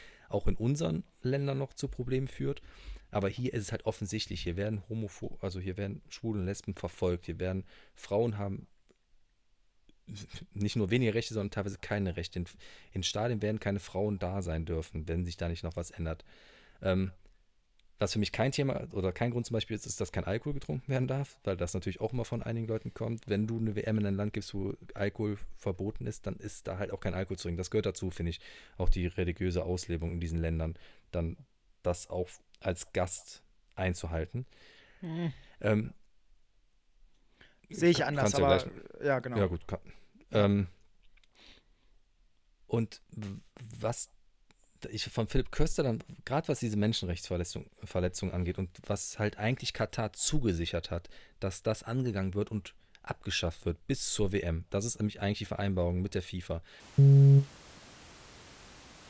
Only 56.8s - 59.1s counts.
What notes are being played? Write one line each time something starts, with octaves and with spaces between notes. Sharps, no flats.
C#3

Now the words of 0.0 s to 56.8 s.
auch in unseren Ländern noch zu Problemen führt. Aber hier ist es halt offensichtlich, hier werden homophob, also hier werden Schwulen und Lesben verfolgt, hier werden Frauen haben nicht nur weniger Rechte, sondern teilweise keine Rechte. In, in Stadien werden keine Frauen da sein dürfen, wenn sich da nicht noch was ändert. Ähm, was für mich kein Thema oder kein Grund zum Beispiel ist, ist, dass kein Alkohol getrunken werden darf, weil das natürlich auch immer von einigen Leuten kommt. Wenn du eine WM in ein Land gibst, wo Alkohol verboten ist, dann ist da halt auch kein Alkohol zu trinken. Das gehört dazu, finde ich, auch die religiöse Auslebung in diesen Ländern, dann das auch als Gast einzuhalten. Mhm. Ähm, Sehe ich anders, aber ja, ja, genau. Ja, gut. Kann, ähm, und was ich von Philipp Köster dann, gerade was diese Menschenrechtsverletzung Verletzung angeht und was halt eigentlich Katar zugesichert hat, dass das angegangen wird und abgeschafft wird bis zur WM. Das ist nämlich eigentlich die Vereinbarung mit der FIFA,